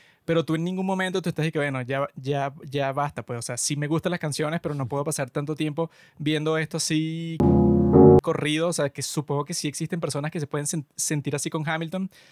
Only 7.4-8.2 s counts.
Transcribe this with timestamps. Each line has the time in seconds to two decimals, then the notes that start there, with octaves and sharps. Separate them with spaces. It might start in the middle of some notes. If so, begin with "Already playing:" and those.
Already playing: E2 C#3 F3 G#3
7.93 F#2 D3 F#3 A3